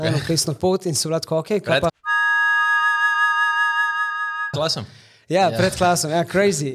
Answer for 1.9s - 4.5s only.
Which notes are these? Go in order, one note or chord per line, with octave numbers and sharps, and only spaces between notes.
A#5 D#6 G#6